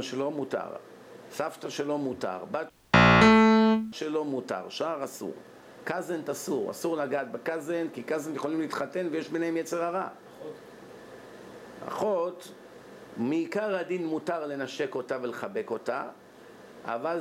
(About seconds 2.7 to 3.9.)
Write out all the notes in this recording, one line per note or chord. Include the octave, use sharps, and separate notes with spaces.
A#1
A3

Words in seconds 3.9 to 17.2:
שלו מותר, שער אסור. קזנט אסור, אסור לגעת בקזנט, כי קזנט יכולים להתחתן ויש ביניהם יצר הרע. אחות. אחות, מעיקר הדין מותר לנשק אותה ולחבק אותה, אבל